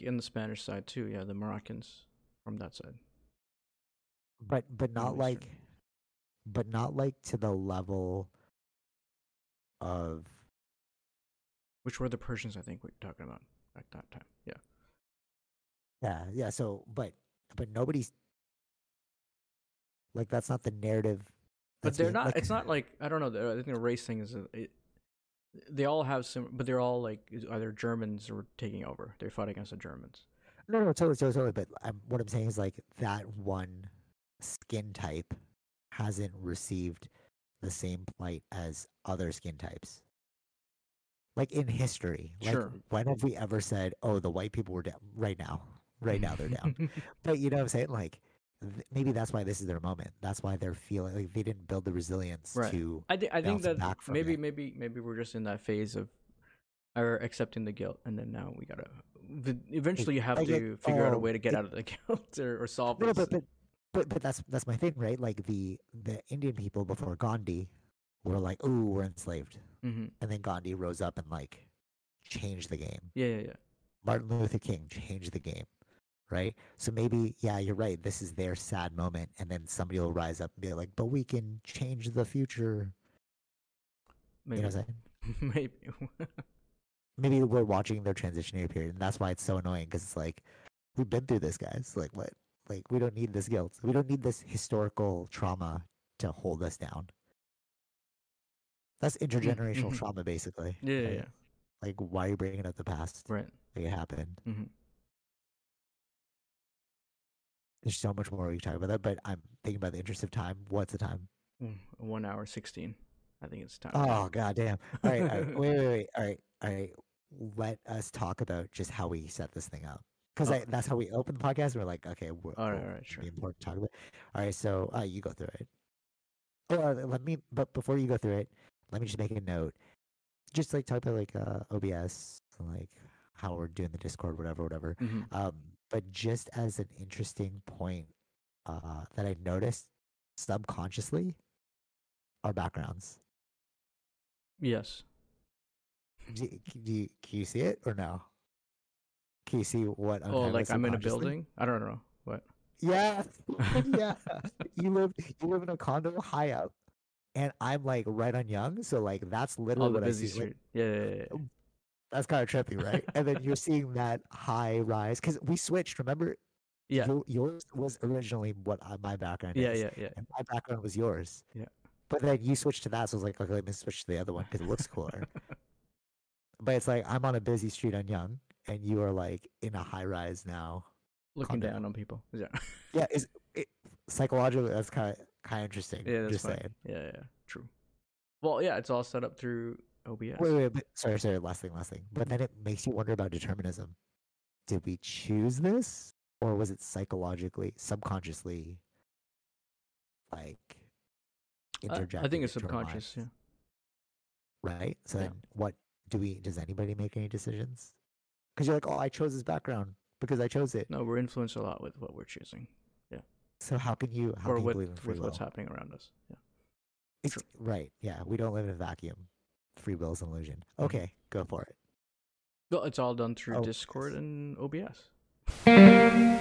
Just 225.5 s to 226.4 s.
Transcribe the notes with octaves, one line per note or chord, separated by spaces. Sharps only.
A#3
G3
A#3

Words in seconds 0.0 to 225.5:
in the Spanish side too. Yeah, the Moroccans from that side. But but not like but not like to the level of Which were the Persians, I think we're talking about at that time. Yeah. yeah, yeah, so but but nobody's like that's not the narrative. But they're not. like- it's not like I don't know. I think the race thing is. A, it, they all have some, but they're all like either Germans or taking over. They fought against the Germans. No, no, totally, totally, totally. But I'm, what I'm saying is like that one skin type hasn't received the same plight as other skin types. Like in history, like Sure. when have we ever said, "Oh, the white people were down"? Right now, right now they're down. but you know what I'm saying? Like th- maybe that's why this is their moment. That's why they're feeling like they didn't build the resilience Right. to. I, thi- I think that maybe it. maybe maybe we're just in that phase of are accepting the guilt, and then now we gotta. Eventually, you have get- to figure out a oh, way to get it- out of the guilt or, or solve No, this. but but but that's that's my thing, right? Like the the Indian people before Gandhi were like, "Ooh, we're enslaved," hmm and then Gandhi rose up and like changed the game. Yeah, yeah, yeah. Martin Luther King changed the game, right? So maybe, yeah, you're right. This is their sad moment, and then somebody will rise up and be like, "But we can change the future." Maybe, You know what I'm saying? maybe. Maybe we're watching their transitionary period, and that's why it's so annoying because it's like we've been through this, guys. Like what? Like we don't need this guilt. We don't need this historical trauma to hold us down. That's intergenerational mhm. trauma, basically. yeah, yeah, right? yeah. Like, why are you bringing up the past? Right. Like it happened. hmm There's so much more we can talk about that, but I'm thinking about the interest of time. What's the time? Mm, One hour sixteen. I think it's time. Oh god damn. All right, all right. wait, wait, wait. All right, all right. Let us talk about just how we set this thing up. Because Oh. that's how we open the podcast. We're like, okay, we're, All right, we're- all right, sure. Be important to talk about. All right, so uh, you go through it. Oh, uh, let me. But before you go through it, let me just make a note. Just like talk about like uh, OBS, and, like how we're doing the Discord, whatever, whatever. Mhm. Um, but just as an interesting point uh, that I noticed subconsciously, our backgrounds. Yes. Do, do you, can you see it or no? Can you see what? I'm Oh, like I'm in a building. I don't know what. Yeah, yeah. You live you live in a condo high up, and I'm like right on Yonge, so like that's literally Oh, the what busy I see. Street. Yeah, yeah, yeah. That's kind of trippy, right? and then you're seeing that high rise because we switched. Remember, Yeah, Your- yours was originally what I, my background yeah, is. yeah, yeah. and my background was yours. Yeah. But then you switched to that, so I was like, okay, let me switch to the other one because it looks cooler. but it's like I'm on a busy street on Yonge, and you are like in a high rise now. Looking condo. down on people. Yeah, Yeah, is it, psychologically that's kind of kind of interesting. yeah, that's just fine. saying. Yeah, yeah, true. Well, yeah, it's all set up through OBS. Wait, wait, but sorry, sorry. Last thing, last thing. But then it makes you wonder about determinism. Did we choose this, or was it psychologically, subconsciously, like I, interjected? I think it's subconscious. Yeah. right? So Yeah. then what do we does anybody make any decisions? Because you're like, oh, I chose this background because I chose it. No, we're influenced a lot with what we're choosing, Yeah. So how can you how or can you with believe in free with what's happening around us. Yeah. It's, right. Yeah. We don't live in a vacuum. Free will is an illusion. Mhm. Okay, go for it. Well, it's all done through Oh, Discord yes. and OBS.